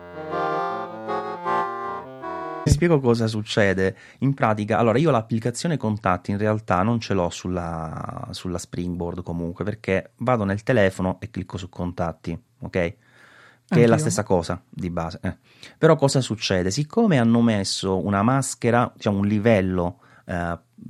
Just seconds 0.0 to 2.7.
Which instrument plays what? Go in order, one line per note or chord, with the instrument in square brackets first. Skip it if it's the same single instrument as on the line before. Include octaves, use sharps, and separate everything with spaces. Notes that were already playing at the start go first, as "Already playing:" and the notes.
Already playing: [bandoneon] F2
D#3
F3 F4 G4
F3
A2
A2
F3 F#4 G#4
F3
A#2 F4 G4
A#2
F2
C3
F2 E4 F#4
D#3